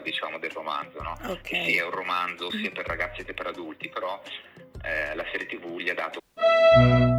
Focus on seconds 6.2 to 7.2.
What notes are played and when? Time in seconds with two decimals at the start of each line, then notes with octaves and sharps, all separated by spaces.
6.41 E5
6.73 B1 B2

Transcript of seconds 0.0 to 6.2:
diciamo del romanzo, no? Ok. Che sì è un romanzo sia per ragazzi che per adulti, però eh, la serie tv gli ha dato